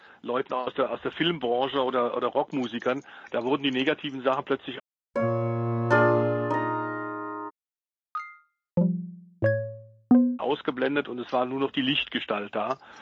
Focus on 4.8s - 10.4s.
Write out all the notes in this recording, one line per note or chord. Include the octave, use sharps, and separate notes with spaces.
A#2 C#5
D4 F4 G#4
D#4 A#5
D#6 F6 C7
F3 G3
A2 C#5 G#6
B3 C5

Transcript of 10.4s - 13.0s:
ausgeblendet und es war nur noch die Lichtgestalt da.